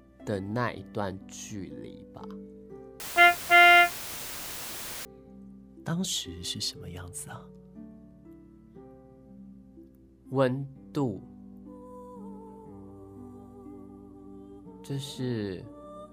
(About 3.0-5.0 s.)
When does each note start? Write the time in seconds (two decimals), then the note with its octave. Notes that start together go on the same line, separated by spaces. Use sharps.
3.17 F4
3.51 F4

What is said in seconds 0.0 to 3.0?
的那一段距离吧。